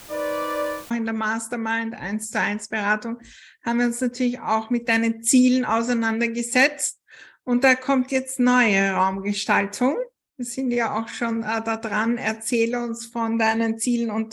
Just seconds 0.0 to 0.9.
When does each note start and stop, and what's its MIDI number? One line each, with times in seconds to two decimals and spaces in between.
0.10 0.79 63
0.10 0.79 71
0.10 0.79 72
0.10 0.79 74